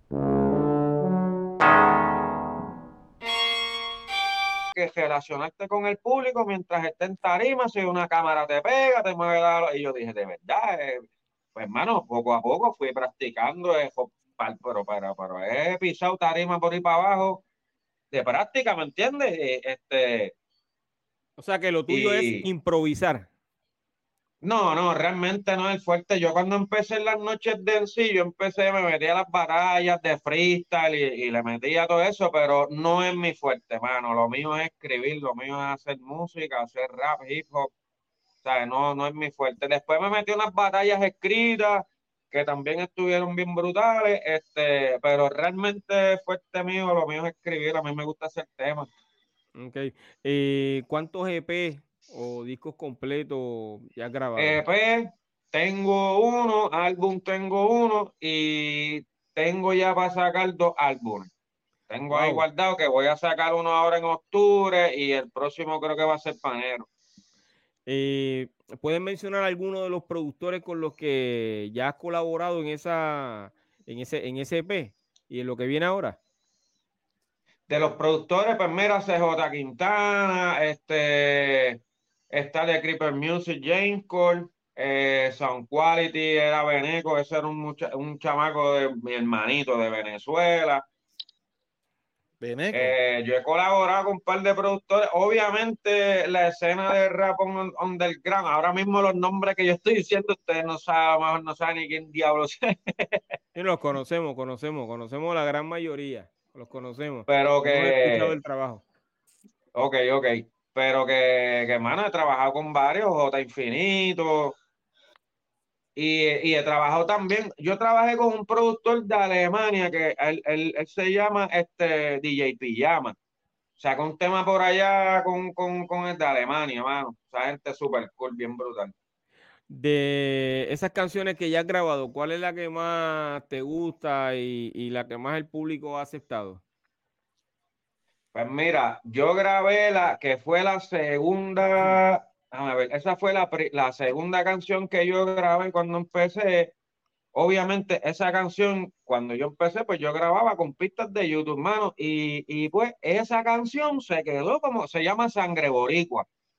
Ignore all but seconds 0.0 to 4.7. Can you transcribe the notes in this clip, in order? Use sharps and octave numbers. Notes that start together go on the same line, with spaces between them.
C#2
D3
F#3
E2 B2 D#3 G#3 C#4 A4
A#3 C#6
G5 D6